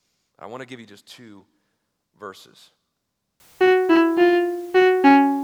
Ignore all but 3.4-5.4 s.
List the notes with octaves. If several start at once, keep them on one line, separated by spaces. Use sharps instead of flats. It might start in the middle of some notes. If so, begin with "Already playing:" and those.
F#4
E4
F4
F#4
C#4